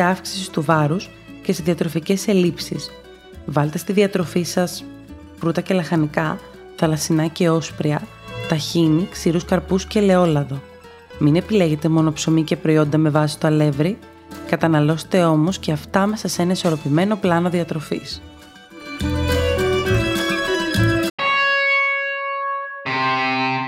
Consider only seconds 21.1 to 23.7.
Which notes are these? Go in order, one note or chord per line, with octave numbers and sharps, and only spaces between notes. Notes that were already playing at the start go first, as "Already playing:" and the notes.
C#5
C3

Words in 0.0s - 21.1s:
αύξηση του βάρους και σε διατροφικές ελλείψεις. Βάλτε στη διατροφή σας φρούτα και λαχανικά, θαλασσινά και όσπρια, ταχίνι, ξηρούς καρπούς και ελαιόλαδο. Μην επιλέγετε μόνο ψωμί και προϊόντα με βάση το αλεύρι, καταναλώστε όμως και αυτά μέσα σε ένα ισορροπημένο πλάνο διατροφής.